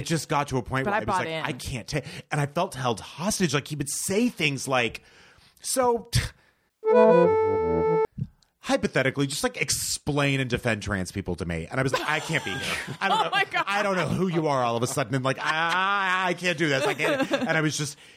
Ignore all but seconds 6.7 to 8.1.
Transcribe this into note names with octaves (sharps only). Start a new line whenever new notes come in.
A4
A3 B4
F3 B4
G2 A4
G2
E2
E3
E3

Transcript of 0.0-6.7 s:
it just got to a point But where I I, was like, in. I can't take, and I felt held hostage. Like he would say things like, so